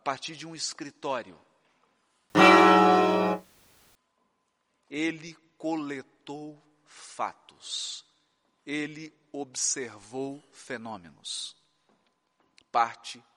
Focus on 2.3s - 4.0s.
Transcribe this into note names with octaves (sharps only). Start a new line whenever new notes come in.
G#2 F#3 E4